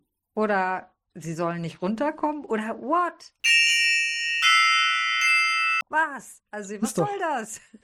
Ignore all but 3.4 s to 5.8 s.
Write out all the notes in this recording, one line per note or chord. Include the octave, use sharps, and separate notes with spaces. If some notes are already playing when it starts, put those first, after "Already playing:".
A#6 D7 E7 F7
D7 D#7 F#7
E6 F#6 B6 C7 D#7
C7 E7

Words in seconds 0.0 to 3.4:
Oder sie sollen nicht runterkommen. Oder what?